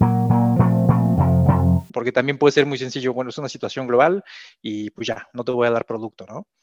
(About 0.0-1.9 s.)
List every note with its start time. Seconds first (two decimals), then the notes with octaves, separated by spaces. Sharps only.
0.01 A#2 F#3 A#3
0.29 A#2 F#3 A#3
0.59 A#2 F3 A3 C4
0.88 A#2 F3 A3 C4
1.17 F2 C3 F3
1.46 F2 C3 F3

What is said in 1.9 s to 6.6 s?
Porque también puede ser muy sencillo, bueno, es una situación global y pues ya, no te voy a dar producto, ¿no?